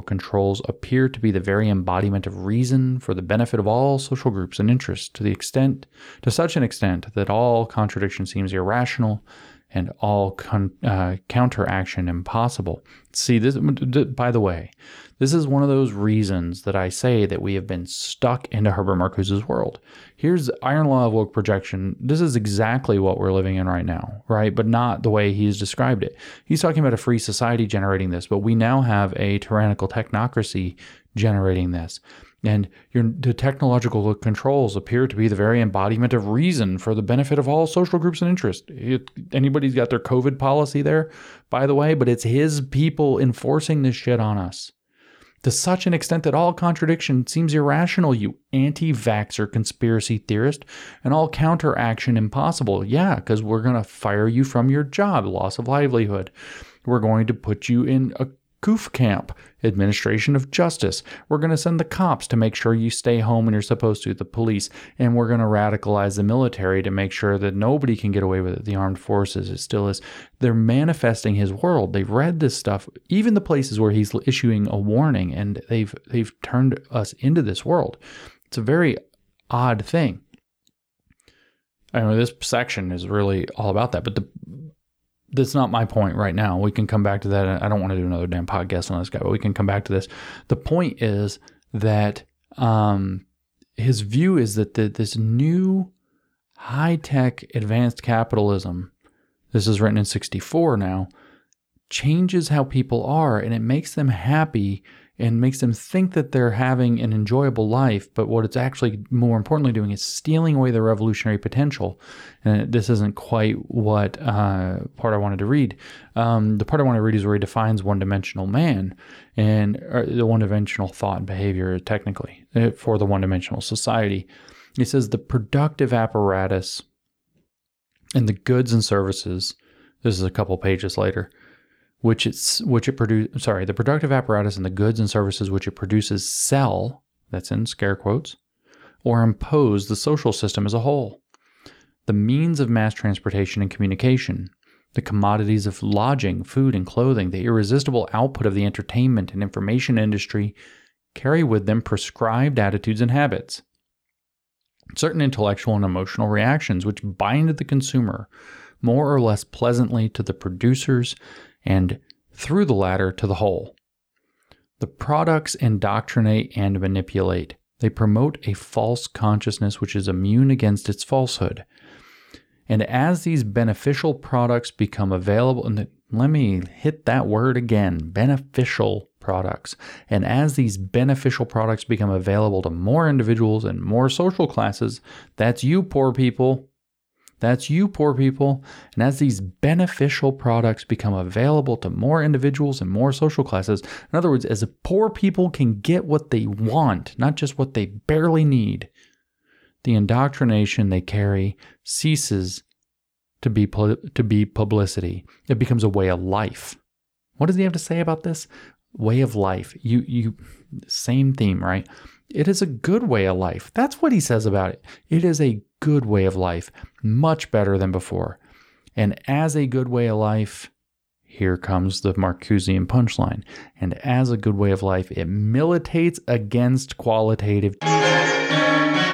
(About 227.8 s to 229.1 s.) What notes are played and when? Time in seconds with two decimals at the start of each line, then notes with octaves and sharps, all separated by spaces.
227.81 D#2 G#4
228.00 C#3 F4 C5
228.25 A#4
228.50 D3 C#4
228.94 F3 F#3 F#4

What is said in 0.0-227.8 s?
controls appear to be the very embodiment of reason for the benefit of all social groups and interests to the extent, to such an extent that all contradiction seems irrational and all con- uh, counteraction impossible. See, this, by the way, this is one of those reasons that I say that we have been stuck into Herbert Marcuse's world. Here's iron law of woke projection. This is exactly what we're living in right now, right? But not the way he's described it. He's talking about a free society generating this, but we now have a tyrannical technocracy generating this. And your, the technological controls appear to be the very embodiment of reason for the benefit of all social groups and interests. It, anybody's got their COVID policy there, by the way, but it's his people enforcing this shit on us to such an extent that all contradiction seems irrational, you anti vaxxer conspiracy theorist, and all counteraction impossible. Yeah, because we're going to fire you from your job, loss of livelihood. We're going to put you in a COOF camp, administration of justice. We're going to send the cops to make sure you stay home when you're supposed to, the police, and we're going to radicalize the military to make sure that nobody can get away with it. The armed forces, it still is. They're manifesting his world. They've read this stuff, even the places where he's issuing a warning, and they've they've turned us into this world. It's a very odd thing. I know this section is really all about that, but the that's not my point right now. We can come back to that. I don't want to do another damn podcast on this guy, but we can come back to this. The point is that um, his view is that the, this new high tech advanced capitalism, this is written in 64 now, changes how people are and it makes them happy and makes them think that they're having an enjoyable life. But what it's actually more importantly doing is stealing away their revolutionary potential. And this isn't quite what uh, part I wanted to read. Um, the part I want to read is where he defines one dimensional man and uh, the one dimensional thought and behavior, technically, uh, for the one dimensional society. He says the productive apparatus and the goods and services. This is a couple pages later which it's which it produce sorry the productive apparatus and the goods and services which it produces sell that's in scare quotes or impose the social system as a whole. The means of mass transportation and communication the commodities of lodging food and clothing the irresistible output of the entertainment and information industry carry with them prescribed attitudes and habits. Certain intellectual and emotional reactions which bind the consumer more or less pleasantly to the producers and through the latter to the whole. The products indoctrinate and manipulate. They promote a false consciousness which is immune against its falsehood. And as these beneficial products become available, and let me hit that word again beneficial products. And as these beneficial products become available to more individuals and more social classes, that's you, poor people, that's you, poor people. And as these beneficial products become available to more individuals and more social classes, in other words, as poor people can get what they want, not just what they barely need, the indoctrination they carry ceases to be, to be publicity. It becomes a way of life. What does he have to say about this? Way of life. You, you, same theme, right? It is a good way of life. That's what he says about it. It is a good way of life, much better than before. And as a good way of life, here comes the Marcusean punchline. And as a good way of life, it militates against qualitative